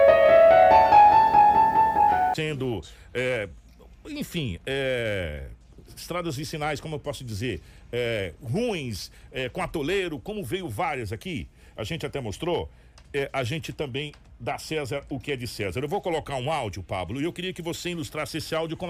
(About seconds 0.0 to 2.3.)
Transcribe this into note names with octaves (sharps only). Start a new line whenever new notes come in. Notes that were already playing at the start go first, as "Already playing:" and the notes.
Already playing: C#5 E5
D#5
E5
F#5
A5
G#5
A5
G#5
A5
A5
G#5
F#5